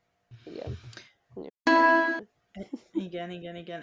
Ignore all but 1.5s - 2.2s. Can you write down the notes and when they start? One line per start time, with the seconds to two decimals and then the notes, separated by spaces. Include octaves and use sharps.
1.67 E4